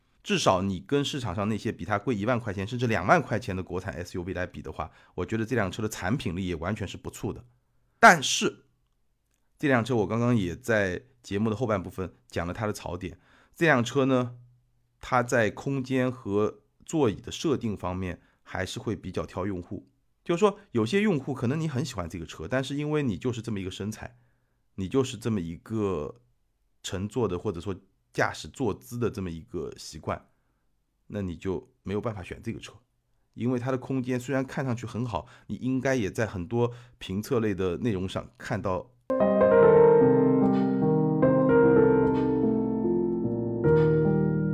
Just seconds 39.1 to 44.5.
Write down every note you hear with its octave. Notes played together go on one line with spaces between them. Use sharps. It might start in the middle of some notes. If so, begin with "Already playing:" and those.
Already playing: C4 C5 D5
G3 D#5
C5
A#4
D#3 A4
A#4
C3
G3
D#3
C3 C5
A#4
C2
A4
D#4
A3
F3
A#2
D#2 A#4
G3